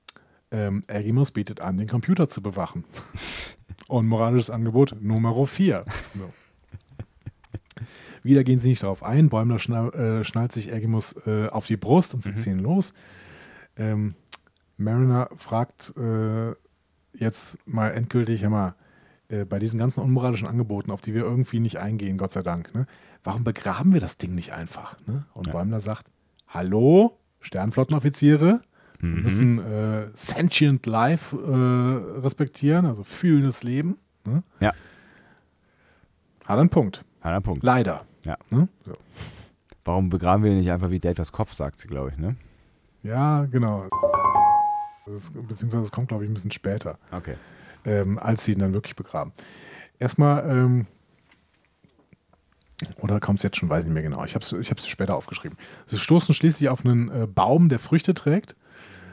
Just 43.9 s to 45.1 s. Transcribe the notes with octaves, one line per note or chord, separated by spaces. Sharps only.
C6
D5
C#6
C6
G#5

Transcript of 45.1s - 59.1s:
Das, beziehungsweise es kommt, glaube ich, ein bisschen später. Okay. Ähm, als sie ihn dann wirklich begraben. Erstmal, ähm, oder kommt es jetzt schon, weiß ich nicht mehr genau. Ich habe es ich später aufgeschrieben. Sie stoßen schließlich auf einen äh, Baum, der Früchte trägt.